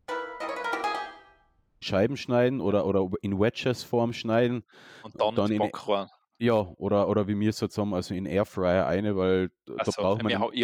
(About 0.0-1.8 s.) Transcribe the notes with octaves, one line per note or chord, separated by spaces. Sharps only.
G3 A#3 E4 B4
G3 A#3 E4 D#5
C#5
B4
A#4
B2 A#3 E4 G4
G#4
G4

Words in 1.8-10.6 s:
Scheiben schneiden oder, oder in Wedges-Form schneiden. Und dann, und dann in, Backwaren. Ja, oder, oder wie wir es jetzt haben, also in Airfryer eine, weil da so, braucht man. Ich